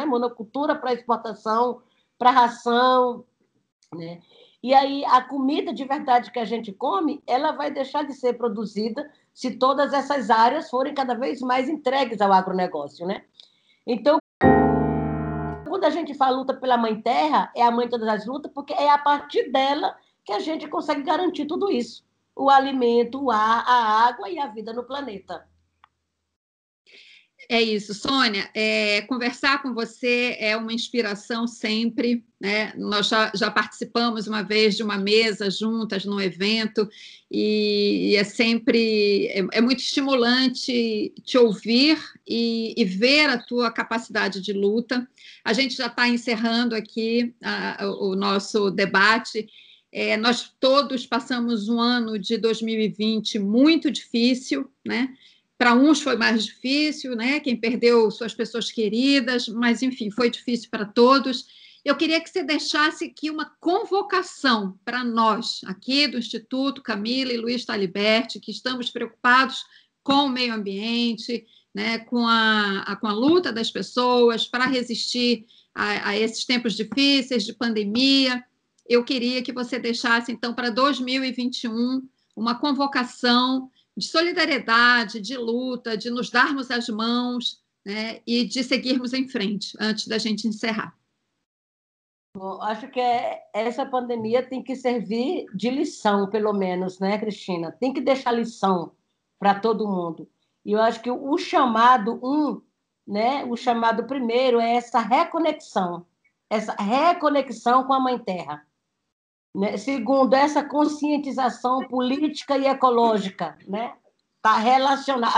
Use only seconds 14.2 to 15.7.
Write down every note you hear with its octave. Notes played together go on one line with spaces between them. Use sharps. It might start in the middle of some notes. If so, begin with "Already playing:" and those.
D#2 A3 C4 G#4 G5 A#6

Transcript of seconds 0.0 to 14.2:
Monocultura para exportação, para ração, né? E aí a comida de verdade que a gente come, ela vai deixar de ser produzida se todas essas áreas forem cada vez mais entregues ao agronegócio, né? Então,